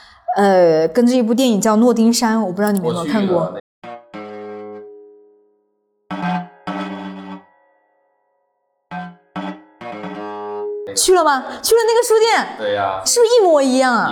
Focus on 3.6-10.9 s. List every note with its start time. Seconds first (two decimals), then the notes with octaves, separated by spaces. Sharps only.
3.84 A#2
4.14 G#2
6.11 F#2
6.22 F2
6.67 F#2
8.91 F2
9.36 F#2
9.81 A#2
9.92 G#2
10.03 F#2
10.15 G#2